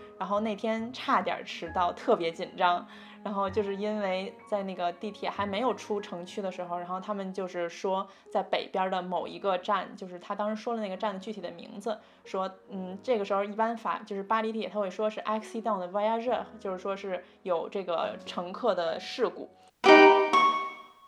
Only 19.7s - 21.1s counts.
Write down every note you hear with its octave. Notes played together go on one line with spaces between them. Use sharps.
D#4 G4 B4
C#6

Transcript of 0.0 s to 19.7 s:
然后那天差点迟到，特别紧张。然后就是因为在那个地铁还没有出城区的时候，然后他们就是说在北边的某一个站，就是他当时说了那个站的具体的名字，说嗯这个时候一般法就是巴黎地铁他会说是 accident voyageur，就是说是有这个乘客的事故，